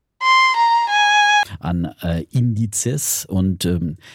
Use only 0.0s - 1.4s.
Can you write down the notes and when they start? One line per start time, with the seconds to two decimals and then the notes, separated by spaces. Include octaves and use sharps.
0.22 C6
0.56 A#5
0.89 G#5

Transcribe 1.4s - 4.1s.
an äh, Indizes und ähm,